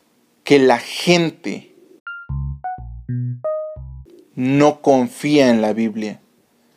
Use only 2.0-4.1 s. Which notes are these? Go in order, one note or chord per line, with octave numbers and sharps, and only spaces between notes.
F6
C#2
F#5
A#1
B2
D#5
C2